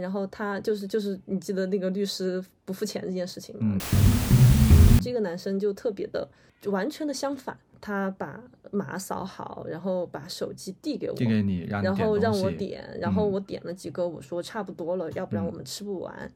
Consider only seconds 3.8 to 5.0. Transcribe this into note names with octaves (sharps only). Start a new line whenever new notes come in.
G2
B3
B2
D2
E2
D#1